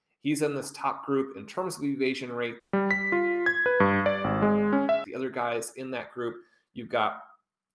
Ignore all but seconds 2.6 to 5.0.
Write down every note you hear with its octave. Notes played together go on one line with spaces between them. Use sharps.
G3
B6
F4
G#6
B4
G2
D5
G#1
G#3
C#4
E5